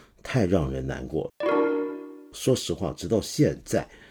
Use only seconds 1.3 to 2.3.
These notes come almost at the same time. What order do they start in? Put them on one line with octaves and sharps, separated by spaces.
D5 E4 F#4 A#4 D4